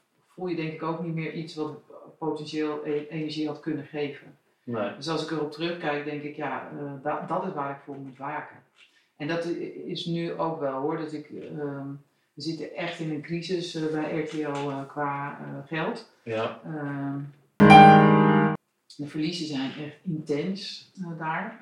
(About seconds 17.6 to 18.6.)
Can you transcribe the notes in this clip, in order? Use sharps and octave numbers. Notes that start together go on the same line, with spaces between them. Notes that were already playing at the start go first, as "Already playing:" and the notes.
Already playing: G2 D#3 G#3
G5